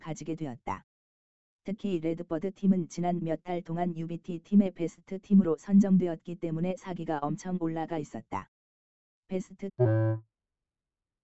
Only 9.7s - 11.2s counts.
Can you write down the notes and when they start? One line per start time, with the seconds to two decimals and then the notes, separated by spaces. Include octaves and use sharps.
9.80 B2
9.85 A2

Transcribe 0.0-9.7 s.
가지게 되었다. 특히 레드버드 팀은 지난 몇달 동안 UBT 팀의 베스트 팀으로 선정되었기 때문에 사기가 엄청 올라가 있었다. 베스트